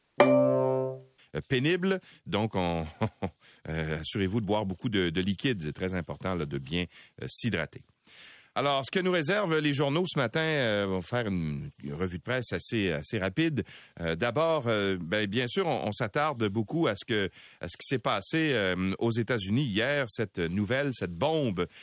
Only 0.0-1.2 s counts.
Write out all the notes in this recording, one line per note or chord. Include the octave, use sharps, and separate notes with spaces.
C3 D5